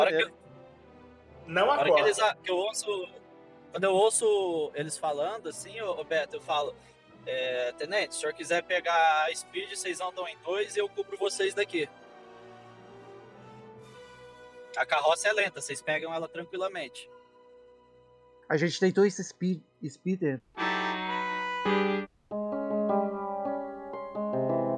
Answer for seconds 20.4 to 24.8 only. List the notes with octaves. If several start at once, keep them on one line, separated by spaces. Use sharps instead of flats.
F#3 D#4 E4 G4 A4
B4 B5
G3 D4 G4 G#4
G#3
C#4
G#3
G3
C#4
C6
G#3
C3
E3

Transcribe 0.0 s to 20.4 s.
hora que, nele. Não a hora que, eles, que eu ouço. Quando eu ouço eles falando assim, ô, ô Beto, eu falo. É, Tenente, se o senhor quiser pegar a speed, vocês andam em dois e eu cubro vocês daqui. A carroça é lenta, vocês pegam ela tranquilamente. A gente tem dois speed, speeder,